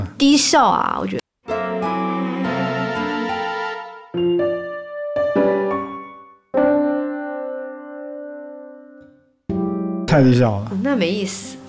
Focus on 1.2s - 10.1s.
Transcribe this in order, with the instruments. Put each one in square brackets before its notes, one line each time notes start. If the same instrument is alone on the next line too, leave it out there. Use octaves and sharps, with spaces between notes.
[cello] F#3 C4 [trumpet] A#3 [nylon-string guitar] A4 C5 E5
[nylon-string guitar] E4 B4 G#5 [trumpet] D6
[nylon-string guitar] C3 A#3 [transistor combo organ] A4 A#4 F5 [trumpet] E5
[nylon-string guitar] A#3 D4 [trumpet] B5
[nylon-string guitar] G5
[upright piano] F3 F7
D5
D5
G3 C#4 B4 D5
C#6
[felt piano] C4 D4
[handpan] F#3 G#3 E4 G4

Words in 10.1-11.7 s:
太低效了。那没意思。